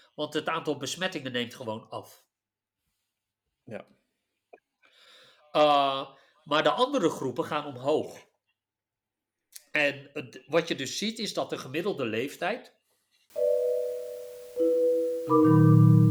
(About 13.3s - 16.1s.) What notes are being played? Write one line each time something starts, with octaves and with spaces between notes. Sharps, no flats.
B4 D5 D#5
E4 B4
C3 D#4 A#4 B5 D6
A#2 D#3 F#3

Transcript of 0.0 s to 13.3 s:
Want het aantal besmettingen neemt gewoon af. Ja. Uh, maar de andere groepen gaan omhoog. En het, wat je dus ziet is dat de gemiddelde leeftijd